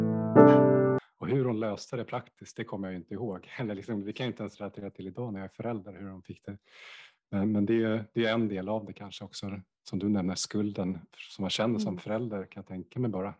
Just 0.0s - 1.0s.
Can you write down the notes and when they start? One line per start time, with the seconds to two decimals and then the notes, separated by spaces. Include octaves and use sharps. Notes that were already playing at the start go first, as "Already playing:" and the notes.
Already playing: A2 E3 A3
0.35 C3 G3 D4 A4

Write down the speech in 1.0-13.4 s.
och hur hon löste det praktiskt, det kommer jag inte ihåg. Eller liksom, det kan jag inte ens relatera till idag när jag är förälder, hur hon fick det. Men, men det, det är en del av det kanske också som du nämner, skulden som man känner mm. som förälder kan jag tänka mig bara.